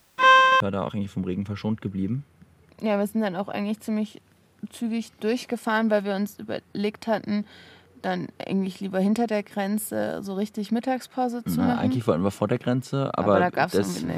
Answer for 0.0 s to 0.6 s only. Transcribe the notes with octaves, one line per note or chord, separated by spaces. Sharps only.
C5